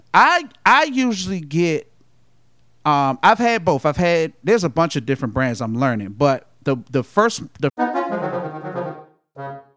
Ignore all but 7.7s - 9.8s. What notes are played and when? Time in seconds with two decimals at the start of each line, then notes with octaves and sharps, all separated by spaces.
7.78 B3 D#4
7.94 C#4 F4
8.10 F3 G#3
8.21 D#3 F#3
8.31 C#3 F3
8.42 D#3
8.52 D#3
8.62 D#3 F#3
8.74 C#3 F3
8.84 D#3
9.37 C#3